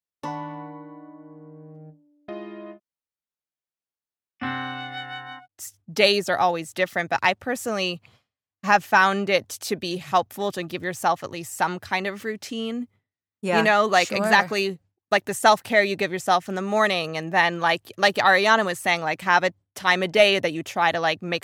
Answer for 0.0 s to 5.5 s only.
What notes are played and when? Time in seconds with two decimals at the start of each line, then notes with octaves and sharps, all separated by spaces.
0.23 D#3 D4 F#5 B5 C#6
2.28 G#3 E4 F4 D#5
4.41 C3 C4 D4 F#5